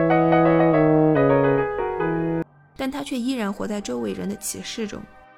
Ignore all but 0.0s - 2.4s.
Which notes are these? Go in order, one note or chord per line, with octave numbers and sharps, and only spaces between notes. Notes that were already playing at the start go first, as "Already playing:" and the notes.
Already playing: E3 C#5 E5
D#5 F#5
D#5 F#5
C#5 E5
D#5 F#5
D#3 C#5 E5
C#3 B4 D#5
A#4 C#5
G#4 B4
G#4 B4
F#4 A#4
E3 G#4 B4